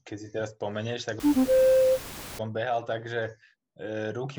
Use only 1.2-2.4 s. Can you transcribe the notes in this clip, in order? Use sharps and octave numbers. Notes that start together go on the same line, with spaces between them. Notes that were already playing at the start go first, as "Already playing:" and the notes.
D4
C4
C5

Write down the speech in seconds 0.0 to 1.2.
keď si teraz spomenieš, tak